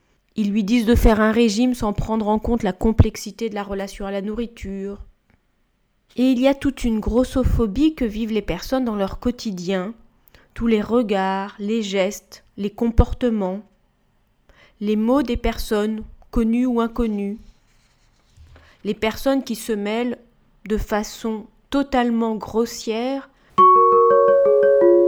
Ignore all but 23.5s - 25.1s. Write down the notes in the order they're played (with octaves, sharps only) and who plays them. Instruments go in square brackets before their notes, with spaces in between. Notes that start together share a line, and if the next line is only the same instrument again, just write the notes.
[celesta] F#4 C#6
A#4
A#4
C#5
C#5
G#4
C#5
F4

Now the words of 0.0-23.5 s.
ils lui disent de faire un régime sans prendre en compte la complexité de la relation à la nourriture. Et il y a toute une grossophobie que vivent les personnes dans leur quotidien, tous les regards, les gestes, les comportements, les mots des personnes connues ou inconnues, les personnes qui se mêlent de façon totalement grossière